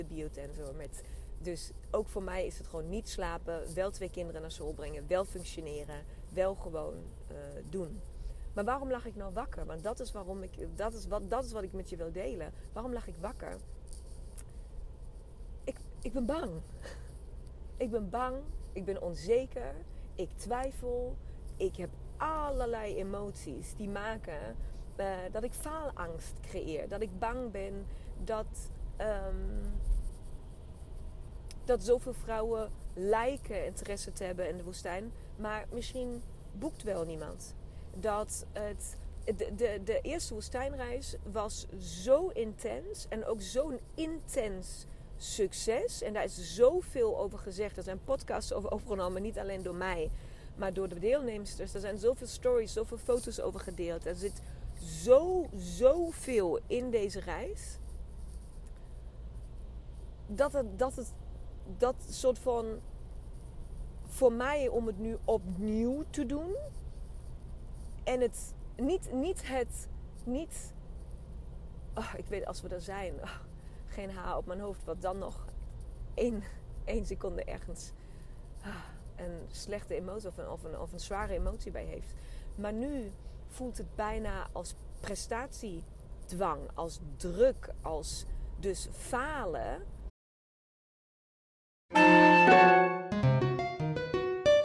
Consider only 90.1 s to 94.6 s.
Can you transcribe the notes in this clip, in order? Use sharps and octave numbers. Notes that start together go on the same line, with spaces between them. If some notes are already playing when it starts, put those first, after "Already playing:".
F3 D#4 A5
F#4 C#5 F#5
G#3
C3
F#4
F5
D#3
B4
F#4
D5